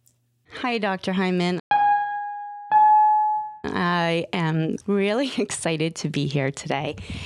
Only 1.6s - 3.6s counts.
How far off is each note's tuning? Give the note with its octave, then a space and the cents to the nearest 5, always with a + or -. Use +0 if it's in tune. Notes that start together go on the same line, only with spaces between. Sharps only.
G#5 -15
G#5 +45